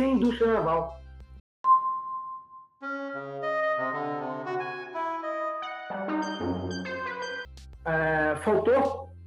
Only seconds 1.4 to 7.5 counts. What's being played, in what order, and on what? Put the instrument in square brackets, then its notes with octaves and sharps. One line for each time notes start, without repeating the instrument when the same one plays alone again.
[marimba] C6
[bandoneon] C#4
C#3
D#5
D#5
C3
D3
C3
F#4
G#5
E4
D#5
[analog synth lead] F#5
G3
D#4
G6
F#2
G6
C5
B4
G6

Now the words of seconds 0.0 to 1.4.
a indústria naval.